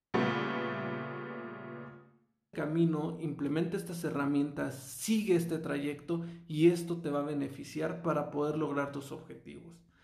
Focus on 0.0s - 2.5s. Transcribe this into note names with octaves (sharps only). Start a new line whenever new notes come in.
A#2 C#3 G3 A3 B3